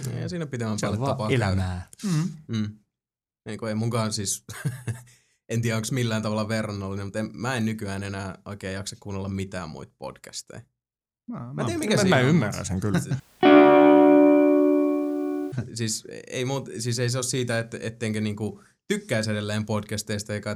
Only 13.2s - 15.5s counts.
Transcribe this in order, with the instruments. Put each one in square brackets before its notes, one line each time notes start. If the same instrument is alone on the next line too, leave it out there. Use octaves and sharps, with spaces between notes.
[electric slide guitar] D4 F#4